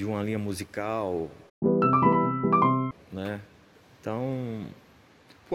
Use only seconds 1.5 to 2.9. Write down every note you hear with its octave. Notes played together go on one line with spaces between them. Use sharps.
E3 G3 B3
C3 E6
D6
E3 G3 B3 B5
B5
C3
E3 G3 B3
D6
C3 C6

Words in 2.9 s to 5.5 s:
né? Então, o